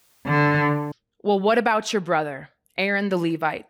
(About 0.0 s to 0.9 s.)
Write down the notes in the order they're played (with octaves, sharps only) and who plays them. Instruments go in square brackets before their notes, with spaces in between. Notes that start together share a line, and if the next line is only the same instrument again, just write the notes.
[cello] D3